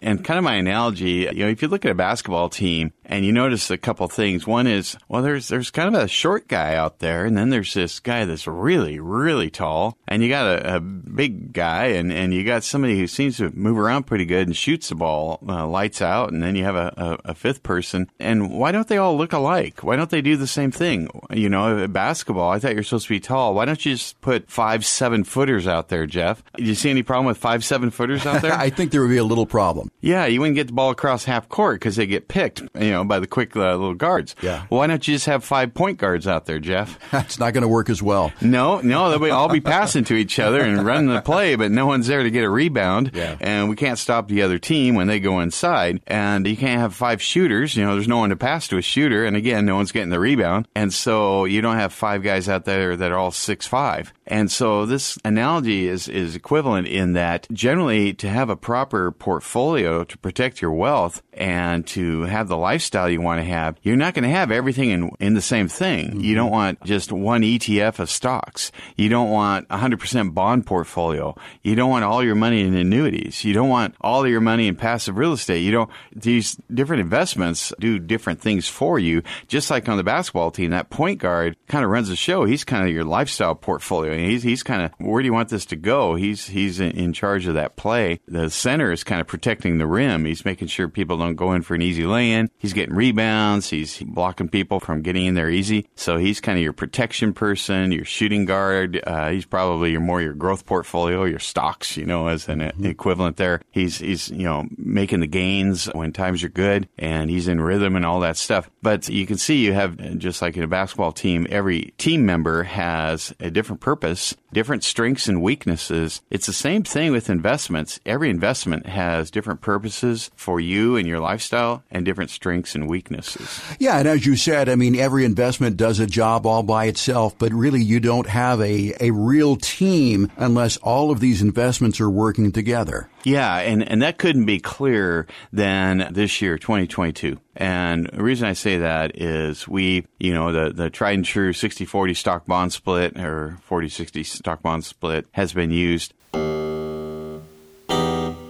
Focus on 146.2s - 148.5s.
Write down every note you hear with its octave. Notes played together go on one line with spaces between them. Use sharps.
D#2
E2 D#4 G4 B5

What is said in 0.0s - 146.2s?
And kind of my analogy, you know, if you look at a basketball team and you notice a couple things. One is, well, there's there's kind of a short guy out there, and then there's this guy that's really, really tall, and you got a, a big guy, and, and you got somebody who seems to move around pretty good and shoots the ball, uh, lights out, and then you have a, a, a fifth person. And why don't they all look alike? Why don't they do the same thing? You know, basketball, I thought you're supposed to be tall. Why don't you just put five, seven footers out there, Jeff? Do you see any problem with five, seven footers out there? I think there would be a little problem. Yeah, you wouldn't get the ball across half court because they get picked, you know, by the quick uh, little guards. Yeah. Why don't you just have five point guards out there, Jeff? That's not going to work as well. No, no, they'll be all be passing to each other and running the play, but no one's there to get a rebound. Yeah. And we can't stop the other team when they go inside. And you can't have five shooters. You know, there's no one to pass to a shooter. And again, no one's getting the rebound. And so you don't have five guys out there that are all six five. And so this analogy is, is equivalent in that generally to have a proper portfolio to protect your wealth and to have the lifestyle you want to have, you're not going to have everything in, in the same thing. Mm-hmm. You don't want just one ETF of stocks. You don't want 100% bond portfolio. You don't want all your money in annuities. You don't want all of your money in passive real estate. You don't, these different investments do different things for you. Just like on the basketball team, that point guard kind of runs the show. He's kind of your lifestyle portfolio he's he's kind of where do you want this to go? He's he's in charge of that play. The center is kind of protecting the rim. He's making sure people don't go in for an easy lay-in. He's getting rebounds. He's blocking people from getting in there easy. So he's kind of your protection person, your shooting guard. Uh, he's probably your more your growth portfolio, your stocks, you know, as an mm-hmm. equivalent there. He's he's you know making the gains when times are good, and he's in rhythm and all that stuff. But you can see you have just like in a basketball team, every team member has a different purpose, different strengths and weaknesses. It's the same thing with investments. Every investment has different purposes for you and your lifestyle and different strengths and weaknesses. Yeah, and as you said, I mean, every investment does a job all by itself, but really you don't have a, a real team unless all of these investments are working together. Yeah, and, and that couldn't be clearer than this year, 2022. And the reason I say that is we, you know, the, the tried and true 60-40 stock bond split or 40-60 stock bond split has been used.